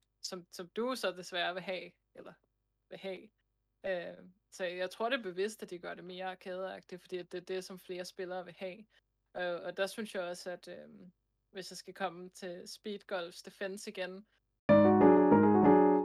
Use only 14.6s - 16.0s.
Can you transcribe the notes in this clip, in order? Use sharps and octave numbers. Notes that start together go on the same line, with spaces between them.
G#2 D5
F#4
F#3 D4 G#4
G#4
G#2 A#4
G#4
F#4
F#3 D4 G#4